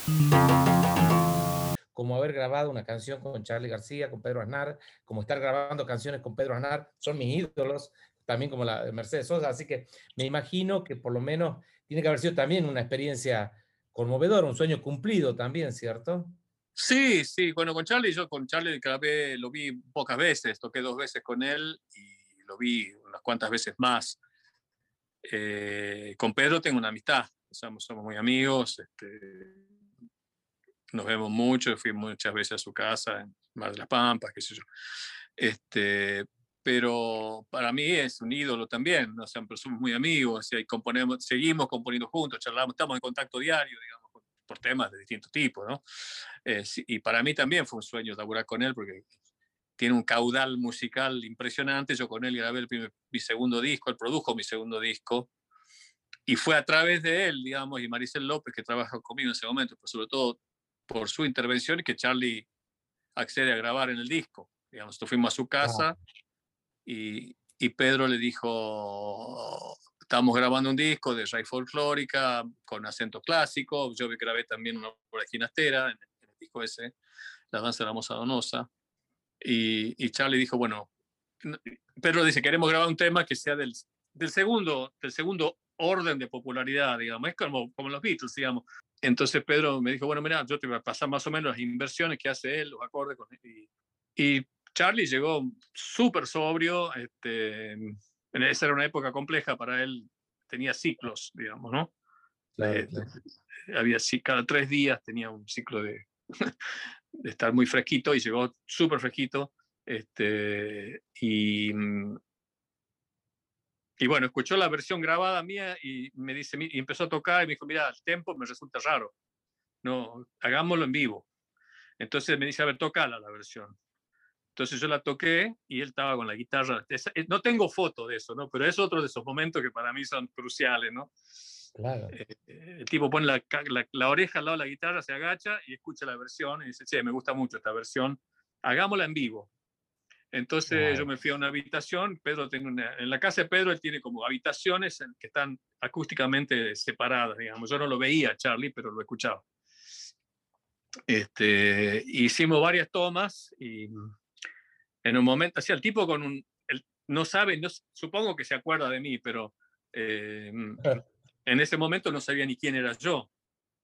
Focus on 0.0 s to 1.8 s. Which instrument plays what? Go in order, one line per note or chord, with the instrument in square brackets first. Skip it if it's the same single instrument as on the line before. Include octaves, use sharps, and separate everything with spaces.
[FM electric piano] D#3
D3
[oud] F2 [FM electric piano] C#3
[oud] F2
[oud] F2 [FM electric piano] F3
[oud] F2
[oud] F#2 [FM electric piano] E3
[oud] F2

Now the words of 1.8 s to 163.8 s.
como haber grabado una canción con Charlie García, con Pedro Aznar, como estar grabando canciones con Pedro Aznar, son mis ídolos, también como la de Mercedes Sosa, así que me imagino que por lo menos tiene que haber sido también una experiencia conmovedora, un sueño cumplido también, ¿cierto? Sí, sí, bueno, con Charlie, yo con Charlie grabé, lo vi pocas veces, toqué dos veces con él y lo vi unas cuantas veces más. Eh, con Pedro tengo una amistad, somos, somos muy amigos, este, nos vemos mucho, fui muchas veces a su casa en Mar de las Pampas, qué sé yo. Este, pero para mí es un ídolo también, o sea, somos muy amigos y componemos, seguimos componiendo juntos, charlamos, estamos en contacto diario, digamos por temas de distintos tipos, ¿no? Eh, y para mí también fue un sueño laburar con él porque tiene un caudal musical impresionante. Yo con él grabé el mi segundo disco, él produjo mi segundo disco. Y fue a través de él, digamos, y Maricel López, que trabaja conmigo en ese momento, pero sobre todo por su intervención, que Charlie accede a grabar en el disco. Digamos, fuimos a su casa y, y Pedro le dijo, Estábamos grabando un disco de raíz folclórica con acento clásico. Yo grabé también una obra de ginastera en, el disco ese, La danza de la moza donosa. Y, y, Charlie dijo, bueno, Pedro dice, queremos grabar un tema que sea del, del, segundo, del segundo orden de popularidad, digamos. Es como, como los Beatles, digamos. Entonces Pedro me dijo, bueno, mira, yo te voy a pasar más o menos las inversiones que hace él, los acordes. Con él. Y, y Charlie llegó súper sobrio, este, esa era una época compleja para él, tenía ciclos, digamos, ¿no? Eh, había, cada tres días tenía un ciclo de, de estar muy fresquito y llegó súper fresquito. Este, y, y bueno, escuchó la versión grabada mía y me dice, y empezó a tocar y me dijo, mira, el tempo me resulta raro, no, hagámoslo en vivo. Entonces me dice, a ver, tocala la versión. Entonces yo la toqué y él estaba con la guitarra. Eh, no tengo foto de eso, ¿no? Pero es otro de esos momentos que para mí son cruciales, ¿no? Claro. Eh, el tipo pone la, la, oreja al lado de la guitarra, se agacha y escucha la versión y dice, che, me gusta mucho esta versión, hagámosla en vivo. Entonces yo me fui a una habitación, Pedro tiene una, en la casa de Pedro él tiene como habitaciones que están acústicamente separadas, digamos. Yo no lo veía, Charlie, pero lo escuchaba. Este, hicimos varias tomas y en un momento, así el tipo con un, no sabe, no, supongo que se acuerda de mí, pero eh, en ese momento no sabía ni quién era yo.